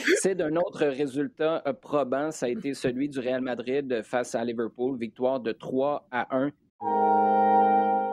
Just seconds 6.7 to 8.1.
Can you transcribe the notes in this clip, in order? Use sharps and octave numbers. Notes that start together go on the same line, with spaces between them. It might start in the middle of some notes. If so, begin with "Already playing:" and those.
G#2 A3 C4 A#4 G5 A#5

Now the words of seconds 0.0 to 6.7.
C'est un autre résultat euh, probant, ça a été celui du Real Madrid face à Liverpool, victoire de 3 à 1